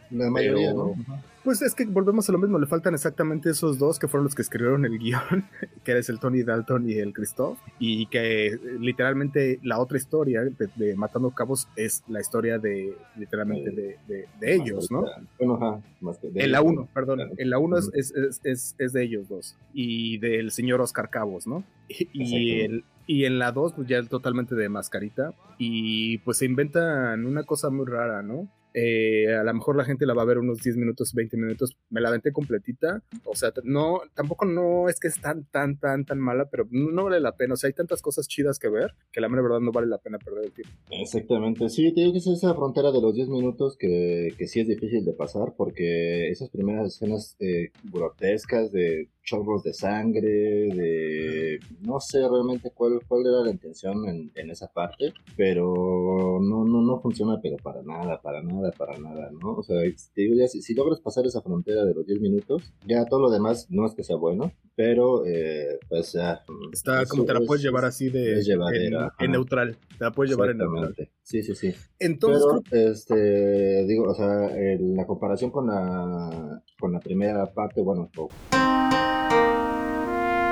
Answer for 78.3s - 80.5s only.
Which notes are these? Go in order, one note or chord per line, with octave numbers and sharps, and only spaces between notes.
C4 D#4
C4
A#3
F4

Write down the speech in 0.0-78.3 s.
La mayoría, ¿no? Pues es que volvemos a lo mismo, le faltan exactamente esos dos que fueron los que escribieron el guion, que es el Tony Dalton y el Christoph, y que literalmente la otra historia de, Matando Cabos es la historia de literalmente de, de, ellos, ¿no? Bueno, ajá, más que de en la 1, perdón, en la 1 es, es, es, de ellos dos, y del señor Oscar Cabos, ¿no? Y, el, y en la 2 pues ya es totalmente de mascarita, y pues se inventan una cosa muy rara, ¿no? Eh, a lo mejor la gente la va a ver unos 10 minutos, 20 minutos. Me la aventé completita. O sea, no, tampoco no es que es tan, tan, tan, tan mala, pero no, vale la pena. O sea, hay tantas cosas chidas que ver que la verdad no vale la pena perder el tiempo. Exactamente. Sí, te digo que es esa frontera de los 10 minutos que, que sí es difícil de pasar porque esas primeras escenas eh, grotescas de chorros de sangre, de no sé realmente cuál, cuál era la intención en, en, esa parte, pero no, no, no funciona pero para nada, para nada, para nada, ¿no? O sea, te digo ya, si, si logras pasar esa frontera de los 10 minutos, ya todo lo demás no es que sea bueno, pero eh, pues ya... Está como te la puedes llevar así de... en, neutral, te la puedes llevar en neutral. Sí, sí, sí. Entonces... Pero, este, digo, o sea, la comparación con la con la primera parte, bueno, o